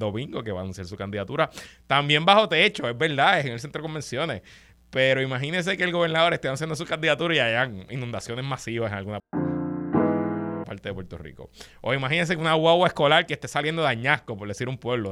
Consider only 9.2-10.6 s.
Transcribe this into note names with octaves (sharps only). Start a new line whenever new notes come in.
F2 D3 F3
G#2 E3 G#3 B3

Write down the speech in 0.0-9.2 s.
domingo que va a anunciar su candidatura. También bajo techo, es verdad, es en el centro de convenciones. Pero imagínense que el gobernador esté haciendo su candidatura y hayan inundaciones masivas en alguna